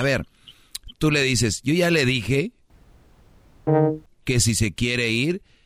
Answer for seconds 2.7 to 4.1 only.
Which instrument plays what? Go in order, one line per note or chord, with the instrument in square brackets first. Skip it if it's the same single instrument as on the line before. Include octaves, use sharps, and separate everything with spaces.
[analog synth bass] D3 [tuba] D#3